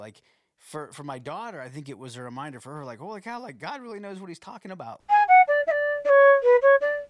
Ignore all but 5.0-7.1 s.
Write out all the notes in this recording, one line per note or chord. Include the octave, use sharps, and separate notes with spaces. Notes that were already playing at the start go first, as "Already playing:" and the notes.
G#5
F#5
D5
E5
D5
D5
C#5
B4
C#5
D5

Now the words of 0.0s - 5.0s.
Like, for for my daughter, I think it was a reminder for her, like, holy cow, like God really knows what He's talking about.